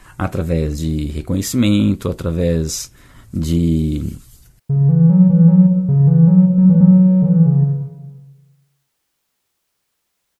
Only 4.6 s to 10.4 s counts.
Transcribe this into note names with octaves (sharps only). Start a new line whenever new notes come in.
C#3
E3
F#3
E3
F#3
C#3
E3
F#3
F#3
E3
F#3
D3
E3
C#3